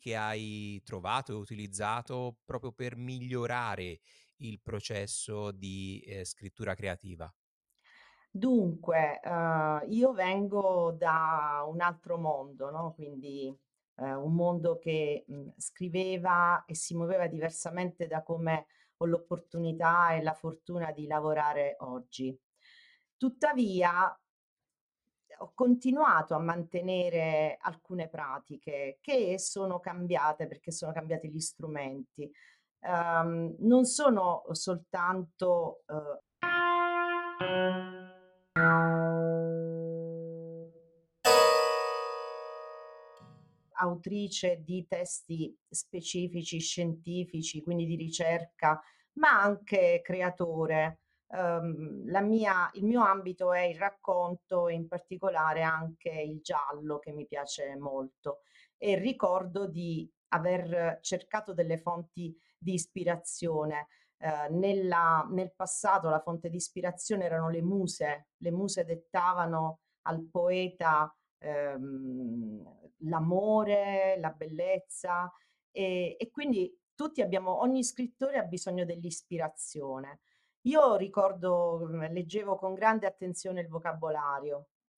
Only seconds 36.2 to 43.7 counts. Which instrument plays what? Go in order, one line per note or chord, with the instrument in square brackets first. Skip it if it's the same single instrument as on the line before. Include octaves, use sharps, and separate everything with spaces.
[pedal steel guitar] F4
F#3
[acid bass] E3 [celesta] F6 F#6
[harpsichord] A#4 B4 C#5 D#5 F#5 A5